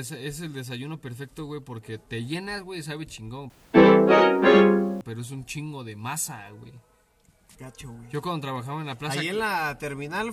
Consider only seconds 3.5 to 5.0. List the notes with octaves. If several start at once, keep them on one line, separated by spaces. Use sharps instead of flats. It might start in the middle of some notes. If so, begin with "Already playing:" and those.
E3 G3 C4 E4 A4
C#4 F#4 A#4 D#5
G3 C4 F4 G#4 C#5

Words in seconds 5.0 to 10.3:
pero es un chingo de masa, güey. Güey. Gacho, güey. Yo cuando trabajaba en la plaza... Ahí en la terminal,